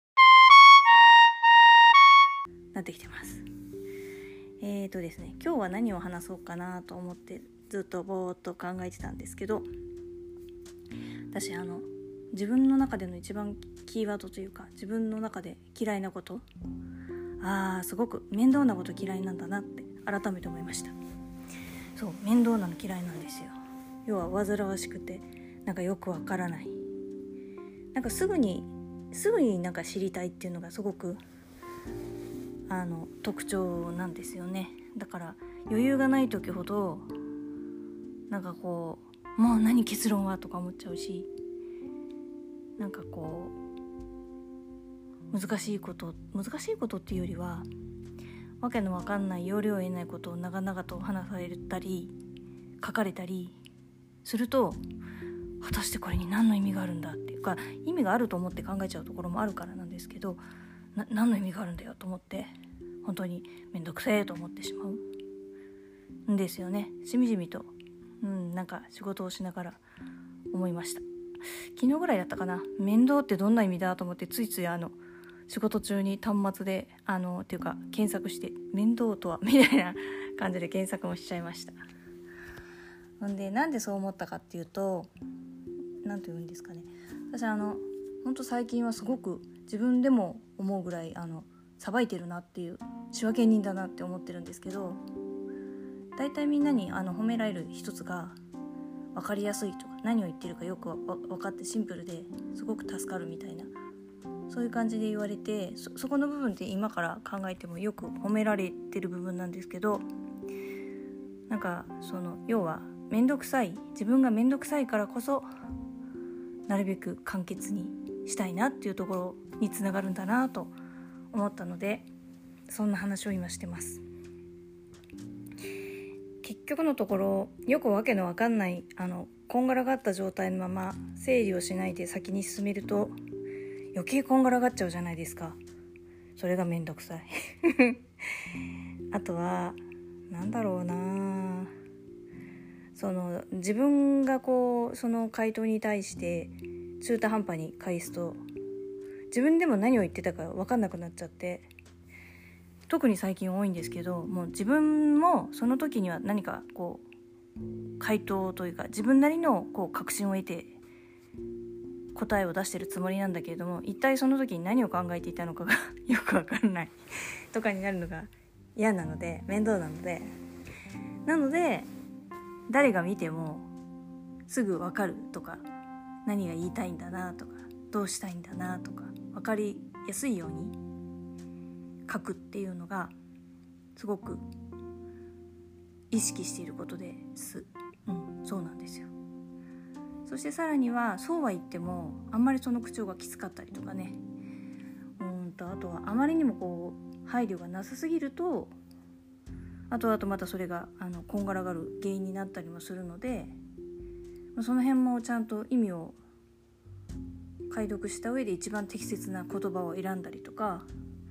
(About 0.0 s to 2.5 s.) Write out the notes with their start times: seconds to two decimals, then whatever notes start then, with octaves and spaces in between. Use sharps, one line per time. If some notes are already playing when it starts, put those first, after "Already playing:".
0.18 C6
0.50 C#6
0.87 A#5
1.44 A#5
1.94 C#6